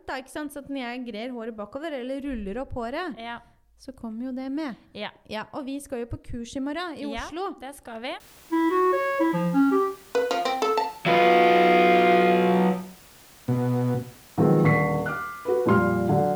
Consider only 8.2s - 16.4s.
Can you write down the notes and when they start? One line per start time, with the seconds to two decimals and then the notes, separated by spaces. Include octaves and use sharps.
8.52 E4
8.71 F#4
8.93 C#5
9.20 E4
9.33 F3
9.54 C#4
9.72 G4
10.15 B4
10.31 F3
10.45 C4
10.62 A4
10.77 A5
11.06 F#3 F4 F#4 B4
13.48 B2
14.37 B2 D#3 F3 F#3 G#3 C4
14.63 D#1 D3 C#6 B6 C7
15.06 D6 F6 F#6
15.45 F#4 B4
15.66 F2 A#2 G3 C6 F6
16.09 D3 F#3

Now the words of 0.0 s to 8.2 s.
da. ikke sant? Så at når jeg grer håret bakover, eller ruller opp håret, Ja. så kommer jo det med. ja. Ja, Og vi skal jo på kurs i morgen, i Ja, Oslo. det skal vi.